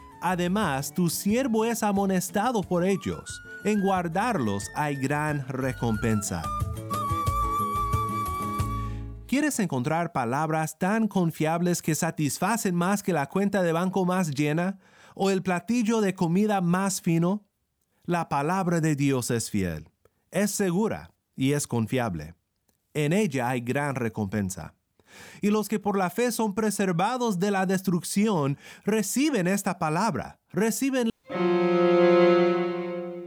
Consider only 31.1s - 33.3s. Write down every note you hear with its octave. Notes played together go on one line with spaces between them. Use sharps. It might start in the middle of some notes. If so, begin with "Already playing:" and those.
F3 F#3 C5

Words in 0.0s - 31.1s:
Además, tu siervo es amonestado por ellos. En guardarlos hay gran recompensa. ¿Quieres encontrar palabras tan confiables que satisfacen más que la cuenta de banco más llena o el platillo de comida más fino? La palabra de Dios es fiel, es segura y es confiable. En ella hay gran recompensa y los que por la fe son preservados de la destrucción reciben esta palabra, reciben